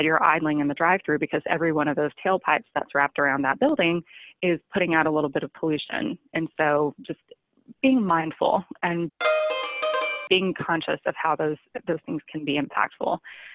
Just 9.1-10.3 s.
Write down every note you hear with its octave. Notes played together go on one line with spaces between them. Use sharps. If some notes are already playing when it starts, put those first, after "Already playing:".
F5
D#5
C5
D5
D#5
C5
D5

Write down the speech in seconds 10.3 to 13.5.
being conscious of how those those things can be impactful.